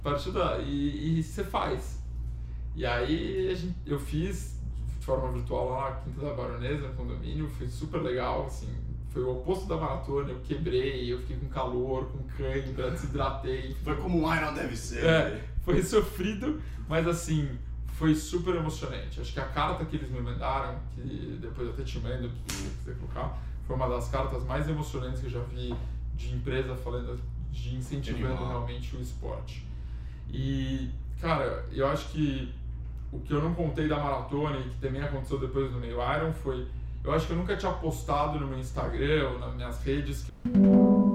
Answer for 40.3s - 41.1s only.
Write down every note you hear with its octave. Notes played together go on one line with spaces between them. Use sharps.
B3
G3
B3
G#3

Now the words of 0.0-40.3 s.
A partir da, e, e você faz. E aí a gente, eu fiz de forma virtual lá na Quinta da Baronesa, no condomínio, foi super legal, assim, foi o oposto da maratona, eu quebrei, eu fiquei com calor, com cãibra, desidratei. Foi como um Iron deve ser. É, foi sofrido, mas assim, foi super emocionante. Acho que a carta que eles me mandaram, que depois eu até te mando, se quiser colocar, foi uma das cartas mais emocionantes que eu já vi de empresa falando de incentivando Animal. realmente o esporte. E, cara, eu acho que o que eu não contei da maratona e que também aconteceu depois do meio Iron foi, eu acho que eu nunca tinha postado no meu Instagram ou nas minhas redes que